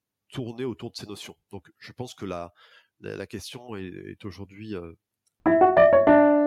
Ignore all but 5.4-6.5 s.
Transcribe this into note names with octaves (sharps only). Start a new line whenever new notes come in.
E4 E5
F#4
D5 E5
C#5
D4 E5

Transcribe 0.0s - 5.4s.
tournés autour de ces notions. Donc je pense que la la, question est, est aujourd'hui